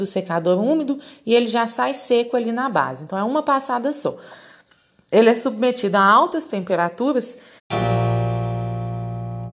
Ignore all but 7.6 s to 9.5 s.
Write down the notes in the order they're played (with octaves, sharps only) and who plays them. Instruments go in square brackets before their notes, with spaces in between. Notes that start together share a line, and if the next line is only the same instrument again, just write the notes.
[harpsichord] A#1 A#2 F#3 G4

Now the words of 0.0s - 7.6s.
do secador úmido e ele já sai seco ali na base. Então é uma passada só. Ele é submetido a altas temperaturas